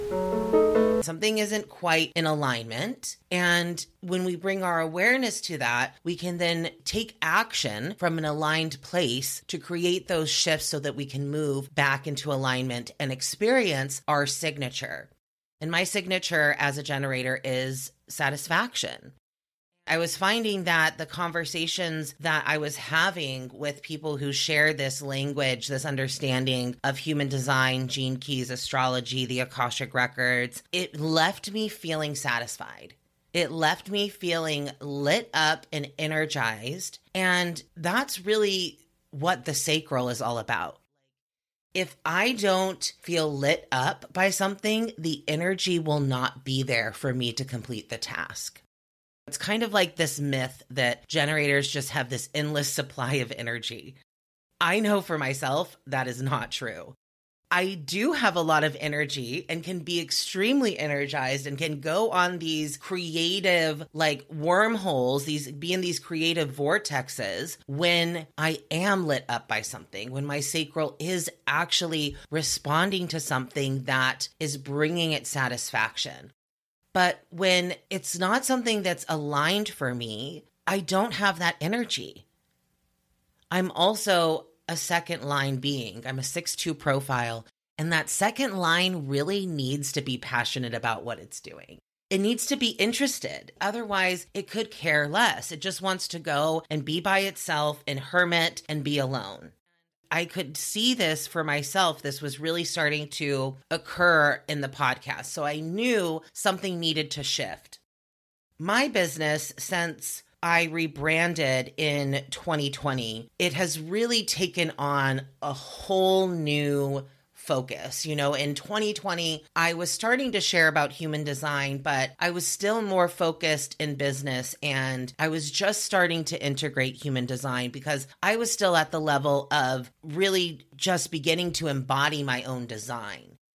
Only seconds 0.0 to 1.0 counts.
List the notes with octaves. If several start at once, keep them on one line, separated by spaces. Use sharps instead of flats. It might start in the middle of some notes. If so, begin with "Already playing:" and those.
Already playing: G#4
F#3
A3
D#4 A4
A3 B4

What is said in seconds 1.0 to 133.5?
Something isn't quite in alignment. And when we bring our awareness to that, we can then take action from an aligned place to create those shifts so that we can move back into alignment and experience our signature. And my signature as a generator is satisfaction. I was finding that the conversations that I was having with people who share this language, this understanding of human design, gene keys, astrology, the Akashic records, it left me feeling satisfied. It left me feeling lit up and energized. And that's really what the sacral is all about. If I don't feel lit up by something, the energy will not be there for me to complete the task. It's kind of like this myth that generators just have this endless supply of energy. I know for myself that is not true. I do have a lot of energy and can be extremely energized and can go on these creative like wormholes, these be in these creative vortexes when I am lit up by something, when my sacral is actually responding to something that is bringing it satisfaction. But when it's not something that's aligned for me, I don't have that energy. I'm also a second line being. I'm a 6-2 profile. And that second line really needs to be passionate about what it's doing. It needs to be interested. Otherwise, it could care less. It just wants to go and be by itself and hermit and be alone. I could see this for myself. This was really starting to occur in the podcast. So I knew something needed to shift. My business, since I rebranded in 2020, it has really taken on a whole new focus. You know, in 2020, I was starting to share about human design, but I was still more focused in business and I was just starting to integrate human design because I was still at the level of really just beginning to embody my own design.